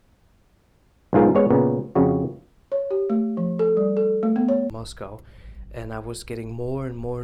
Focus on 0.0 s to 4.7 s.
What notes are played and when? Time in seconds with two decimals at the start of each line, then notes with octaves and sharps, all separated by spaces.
1.13 B1 G#2 F4 A#4
1.35 G#3 B3 C#5
1.50 A#2 C#3 B3
1.95 F2 C#3 F#4
2.72 C#5
2.91 G4
3.10 A3
3.37 F3
3.59 A4
3.77 G3
3.97 A4
4.23 A3
4.36 B3
4.49 C#5